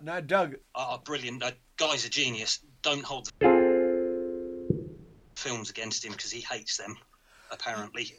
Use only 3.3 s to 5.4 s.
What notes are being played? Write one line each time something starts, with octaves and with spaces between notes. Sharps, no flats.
C4 F4 G#4 A4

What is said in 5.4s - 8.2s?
films against him because he hates them. Apparently,